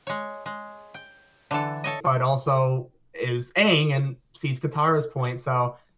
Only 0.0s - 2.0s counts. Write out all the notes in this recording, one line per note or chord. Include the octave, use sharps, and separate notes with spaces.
G#3 C#5
G#3
G5
D3 E3 A4
A4 C#5 D#5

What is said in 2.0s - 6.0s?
but also is Aang and sees Katara's point. So